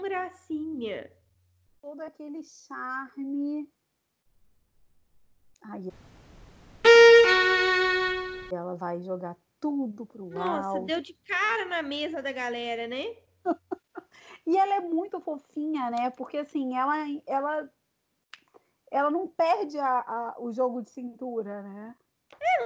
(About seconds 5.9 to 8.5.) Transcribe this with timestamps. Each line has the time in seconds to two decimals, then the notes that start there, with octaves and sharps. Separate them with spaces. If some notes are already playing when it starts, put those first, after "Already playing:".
6.84 A#4
7.26 F#4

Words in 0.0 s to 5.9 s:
gracinha. Todo aquele charme. Aí